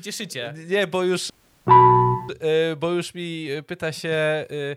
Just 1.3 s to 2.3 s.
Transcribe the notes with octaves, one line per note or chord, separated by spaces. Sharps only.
B1 F#4 A5 B5